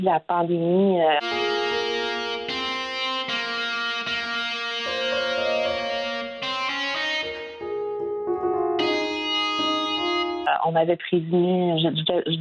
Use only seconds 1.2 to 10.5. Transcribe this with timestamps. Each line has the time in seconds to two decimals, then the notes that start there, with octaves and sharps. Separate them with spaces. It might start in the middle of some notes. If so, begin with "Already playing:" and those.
Already playing: A#3 F4
1.31 G#4
1.71 A#4
2.49 C4
3.29 A#3
4.07 A#3
4.86 C5
5.12 C#5
5.38 D#5
5.65 C#5
6.43 C4
6.69 C#4
6.96 D#4
7.23 A#4
7.61 G#4
8.00 G#4
8.27 F#4
8.35 G#4
8.43 F#4
8.53 F4
8.79 D#4 G#4
9.59 D#4
9.97 F4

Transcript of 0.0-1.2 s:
la pandémie,